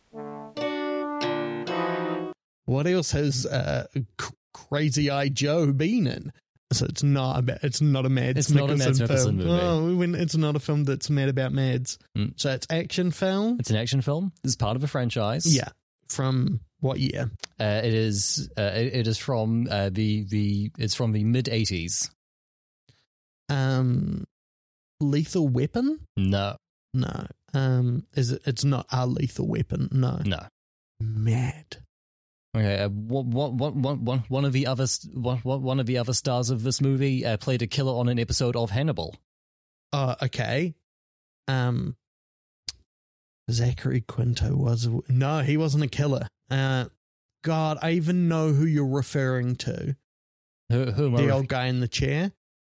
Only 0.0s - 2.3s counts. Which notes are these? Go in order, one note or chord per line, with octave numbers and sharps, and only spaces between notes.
D3 A3
D4 F#4 D5
A#2 D3
E3 F3 D#4 F#4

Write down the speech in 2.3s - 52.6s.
What else has uh, C- Crazy Eye Joe been in? So it's not about. It's not a Mads. It's not a Mads film. movie. Oh, it's not a film that's mad about Mads. Mm. So it's action film. It's an action film. It's part of a franchise. Yeah. From what year? Uh, it is. Uh, it, it is from uh, the the. It's from the mid '80s. Um, Lethal Weapon. No, No. Um, is it? It's not a Lethal Weapon. No. no. Mad. Okay, uh, one, one, one, one, of the other one, one of the other stars of this movie uh, played a killer on an episode of Hannibal. Oh, okay. Um, Zachary Quinto was no, he wasn't a killer. Uh, God, I even know who you're referring to. Who, who am I The old guy in the chair,